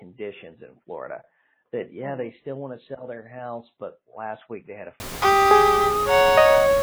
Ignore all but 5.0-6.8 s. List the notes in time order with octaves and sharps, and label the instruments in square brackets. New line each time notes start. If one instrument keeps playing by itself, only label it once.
[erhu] G4 [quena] D#6
[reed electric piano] G#4
[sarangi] C#5 [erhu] F#5 [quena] A#5
[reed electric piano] D#5